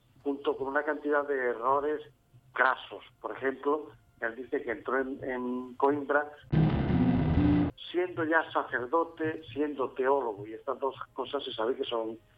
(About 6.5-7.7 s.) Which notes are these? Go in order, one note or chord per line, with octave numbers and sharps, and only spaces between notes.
B1 D#3 E3 G#3
D#1 C#2 A2
F2 B2
F#1 D#2
F2 B2 F3 D4